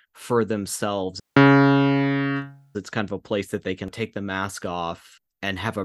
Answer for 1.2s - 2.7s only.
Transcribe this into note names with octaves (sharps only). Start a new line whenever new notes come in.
C#3